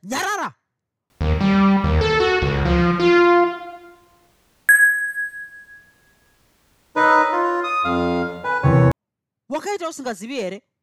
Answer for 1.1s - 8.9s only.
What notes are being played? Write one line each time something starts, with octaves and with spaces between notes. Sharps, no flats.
D#2
G3
D#2
A4
F#4
C#2
F3
F4
G#6
D#4 B4 C#5 E6
F4
D#6
F2 F5
B4 G#5
E2 C3 C#5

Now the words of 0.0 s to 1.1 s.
Nyarara!